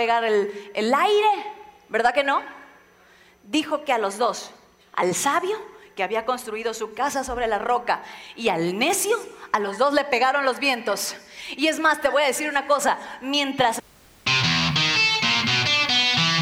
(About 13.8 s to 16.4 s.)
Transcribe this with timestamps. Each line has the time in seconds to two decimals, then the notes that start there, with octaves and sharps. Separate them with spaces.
14.27 C3
14.44 E2
14.76 D#3
14.96 A4
15.24 A#2
15.48 B2
15.67 D4
15.90 B3
16.17 E3